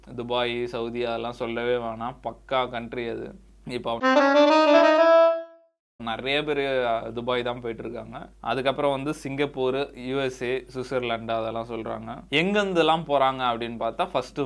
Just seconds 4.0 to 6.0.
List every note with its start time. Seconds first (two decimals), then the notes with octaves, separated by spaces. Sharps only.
4.03 C4
4.15 D4
4.20 C#4
4.34 D4
4.46 D4
4.50 D#4
4.66 D4
4.74 E4
4.82 D#4
4.98 E4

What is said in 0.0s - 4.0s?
துபாய் சவுதி அதெல்லாம் சொல்லவே வேணாம். பக்கா கண்ட்ரி அது. இப்போ